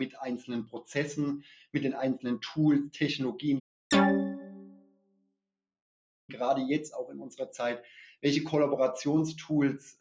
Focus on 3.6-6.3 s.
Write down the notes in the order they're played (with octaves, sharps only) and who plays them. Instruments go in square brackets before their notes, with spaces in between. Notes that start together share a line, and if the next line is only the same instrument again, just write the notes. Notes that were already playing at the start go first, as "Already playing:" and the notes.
[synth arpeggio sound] G3 C#4 A6